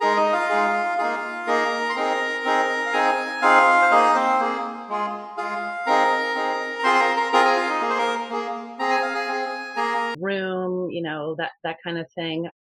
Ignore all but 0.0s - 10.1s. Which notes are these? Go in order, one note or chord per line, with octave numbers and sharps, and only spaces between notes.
G#3 D#4 G#4 A#4 A#5
D#4 D#5
F4 F5
G#3 D#4 G#4
A#3 D#4 F4 G#4 F5
A#3 D#4 G#4 A#4 A#5
C6
C4 D#4 G#4 A#4 A#5
C4 D#4 G#4
F5
C4 D#4 G#4 G#5
C4 D#4 F4 G#4 F5
C5
A#3 D#4 G#4 D#5
C4 C5
A#3 G#4
G#3 F4 G#4
G#3 F4 G#4 F5
C4 D#4 G#4 A#4 A#5
C4 D#4 G#4
A#5
C4 F4 G#4 C5 C6
C6
A#4 A#5
A#4 A#5
C4 F4 G#4 A#4 A#5
G#4 G#5
F4 F5
D#4 D#5
A#3 G#4
C5
A#4
A#3 G#4
C4 G#4 A#5
G#5
F5
G#4 G#5
C4 G#4
A#3 G#4 A#4 A#5